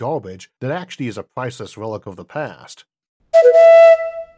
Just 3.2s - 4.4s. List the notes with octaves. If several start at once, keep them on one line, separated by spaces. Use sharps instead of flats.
E5
B4
E5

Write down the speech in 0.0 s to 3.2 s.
garbage that actually is a priceless relic of the past.